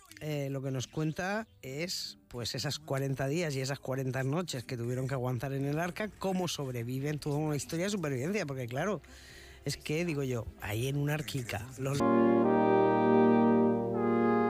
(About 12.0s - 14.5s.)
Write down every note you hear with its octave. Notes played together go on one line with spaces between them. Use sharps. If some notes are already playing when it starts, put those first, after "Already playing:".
Already playing: A#2 G3 A#3 C#4 F4
D#4 G4
F4 G#4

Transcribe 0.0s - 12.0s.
eh, lo que nos cuenta es pues esas 40 días y esas 40 noches que tuvieron que aguantar en el arca, cómo sobreviven, toda una historia de supervivencia, porque claro, es que digo yo, ahí en una arquica, los